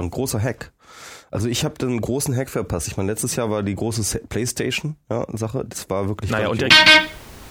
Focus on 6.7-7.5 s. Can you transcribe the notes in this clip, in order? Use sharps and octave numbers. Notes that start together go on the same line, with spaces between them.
D#4
D#4